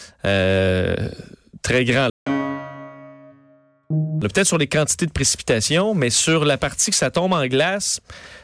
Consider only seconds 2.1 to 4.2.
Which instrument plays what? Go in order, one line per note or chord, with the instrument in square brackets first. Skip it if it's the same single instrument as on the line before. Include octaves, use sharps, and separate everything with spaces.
[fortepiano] C#3 [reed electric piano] D#5
[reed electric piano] D#3 D#4